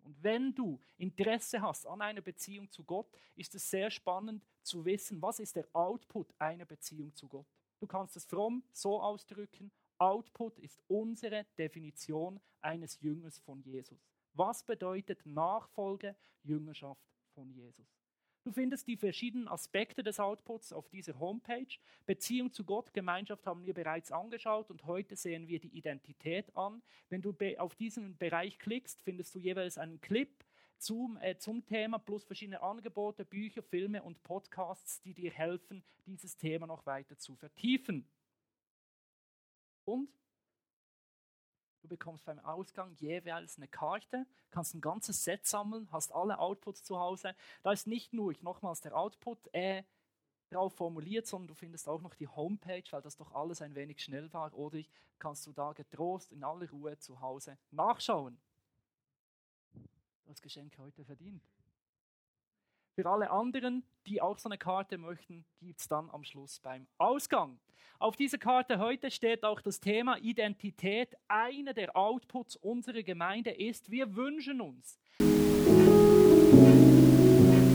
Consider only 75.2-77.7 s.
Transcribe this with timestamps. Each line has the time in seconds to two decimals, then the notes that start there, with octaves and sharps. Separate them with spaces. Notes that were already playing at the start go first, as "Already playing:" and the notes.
Already playing: E2 D#3 G#3 G#4
75.65 A2 E3 G#3 F#4
75.87 G#4
76.09 F#4
76.25 D#4
76.30 E4
76.52 C2 C3 F#3 A3 C#4
76.74 D#4
76.96 E4
77.18 F#4
77.39 C2 C3 F#3 F#4